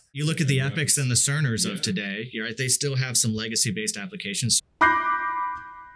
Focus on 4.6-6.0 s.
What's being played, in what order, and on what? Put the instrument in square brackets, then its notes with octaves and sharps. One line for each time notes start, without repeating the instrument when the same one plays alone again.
[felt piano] B5 D6 F#6 G6 A#6 C7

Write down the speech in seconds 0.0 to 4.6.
You look at the Epics and the Cerners yeah. of today, right? They still have some legacy-based applications.